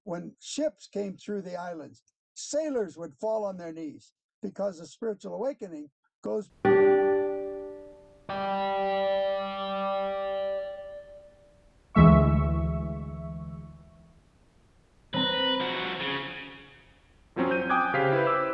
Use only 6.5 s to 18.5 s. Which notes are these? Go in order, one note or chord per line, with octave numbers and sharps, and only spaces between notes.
D4 G4 D5
D5 G5
D2 E3 G#3 E5 C#6
C4 B4 A#5
F3 F#4
C#3
F#2 F3 F#3 C4 C#4
G6 D#7
G5 G#5 D6 D#6 F#6 G#6
C#3 G4 C5 F5 G6 B6
E4 B4
C5 D6 E6